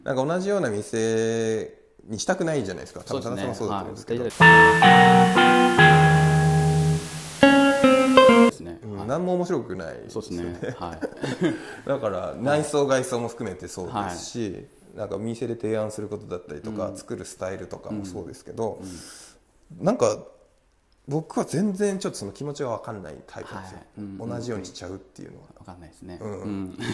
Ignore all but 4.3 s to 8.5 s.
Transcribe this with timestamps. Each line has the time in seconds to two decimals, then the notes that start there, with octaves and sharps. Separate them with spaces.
4.40 E2 E3 A4 A#5
4.82 B1 E3 F#3 A#4 F#5 G5
5.35 B3 F4 G5
5.78 E2 D#3 G#4 G5
7.43 C#4
7.84 C4
8.17 C5
8.29 A#3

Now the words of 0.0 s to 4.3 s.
なんか同じような店にしたくないじゃないですか。多分田中さんもそうだと思うんですけど、ね。